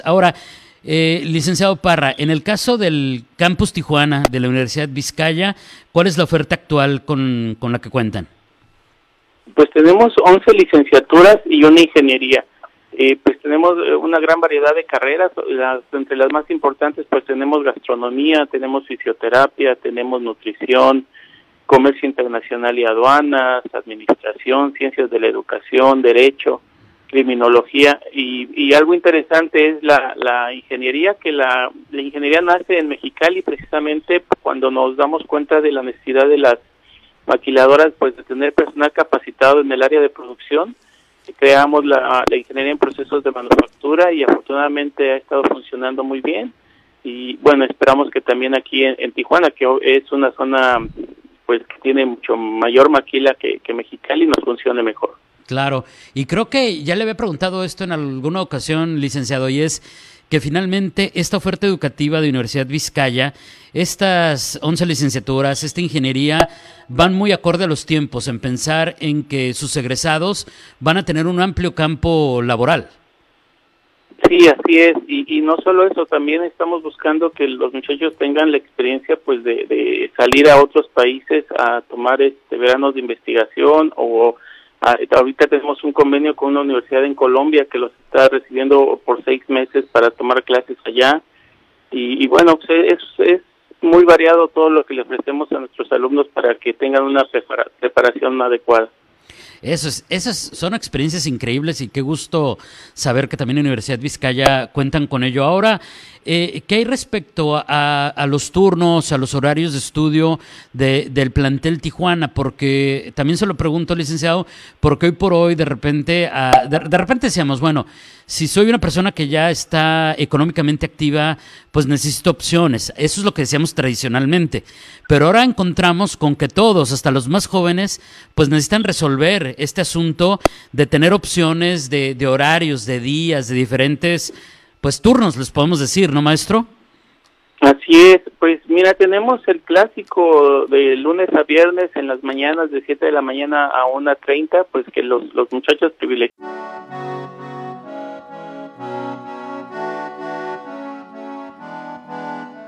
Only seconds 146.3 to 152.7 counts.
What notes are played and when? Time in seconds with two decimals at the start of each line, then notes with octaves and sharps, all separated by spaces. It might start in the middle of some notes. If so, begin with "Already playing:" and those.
146.40 F#3 A3 D4 F#4
146.87 C#3 F#3 B3 F#4
147.34 C#3 F#3 B3 F#4
147.81 E3 G#3 C#4
148.29 E3 G#3 C#4
148.76 B2 F#3 C#4
149.23 B2 F#3 C#4
149.70 E3 A3 D4 F#4
150.17 E3 A3 D4 F#4
150.64 F#3 A3 C#4
151.11 F#3 A3 C#4
151.58 E3 G#3 B3 D4
152.06 E3 G#3 B3 D4
152.53 A3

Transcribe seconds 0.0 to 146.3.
Ahora, eh, licenciado Parra, en el caso del campus Tijuana de la Universidad Vizcaya, ¿cuál es la oferta actual con, con la que cuentan? Pues tenemos 11 licenciaturas y una ingeniería. Eh, pues tenemos una gran variedad de carreras, las, entre las más importantes pues tenemos gastronomía, tenemos fisioterapia, tenemos nutrición, comercio internacional y aduanas, administración, ciencias de la educación, derecho, criminología y, y algo interesante es la, la ingeniería, que la, la ingeniería nace en Mexicali precisamente cuando nos damos cuenta de la necesidad de las maquiladoras pues de tener personal capacitado en el área de producción creamos la, ingeniería en procesos de manufactura y afortunadamente ha estado funcionando muy bien. Y bueno esperamos que también aquí en, en Tijuana que es una zona pues que tiene mucho mayor maquila que, que Mexicali nos funcione mejor. Claro. Y creo que ya le había preguntado esto en alguna ocasión licenciado y es que finalmente esta oferta educativa de Universidad Vizcaya, estas 11 licenciaturas, esta ingeniería, van muy acorde a los tiempos en pensar en que sus egresados van a tener un amplio campo laboral. Sí, así es, y, y no solo eso, también estamos buscando que los muchachos tengan la experiencia pues de, de salir a otros países a tomar este veranos de investigación o ahorita tenemos un convenio con una universidad en Colombia que los está recibiendo por seis meses para tomar clases allá. Y, bueno, pues es, es muy variado todo lo que le ofrecemos a nuestros alumnos para que tengan una prepara preparación adecuada. Eso es, esas son experiencias increíbles y qué gusto saber que también Universidad Vizcaya cuentan con ello. Ahora, eh, ¿qué hay respecto a, los turnos, a los horarios de estudio del plantel Tijuana? Porque también se lo pregunto, licenciado, porque hoy por hoy de repente, de, de repente decíamos, bueno, si soy una persona que ya está económicamente activa, pues necesito opciones. Eso es lo que decíamos tradicionalmente. Pero ahora encontramos con que todos, hasta los más jóvenes, pues necesitan resolver este asunto de tener opciones de horarios, de días, de diferentes, pues turnos, les podemos decir, ¿no, maestro? Así es, pues mira, tenemos el clásico de lunes a viernes en las mañanas de 7 de la mañana a 1.30, pues que los, los muchachos